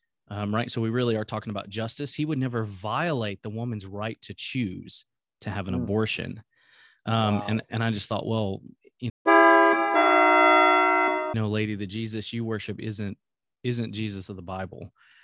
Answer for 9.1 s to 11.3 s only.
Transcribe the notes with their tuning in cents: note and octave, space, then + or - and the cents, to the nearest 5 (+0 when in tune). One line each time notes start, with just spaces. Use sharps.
E4 +20 G#4 -45 C#5 +0
D#4 +0 F#4 +0 F5 -45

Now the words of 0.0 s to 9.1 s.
um, right? So we really are talking about justice. He would never violate the woman's right to choose to have an mm. abortion. Um, wow. And and I just thought, well, you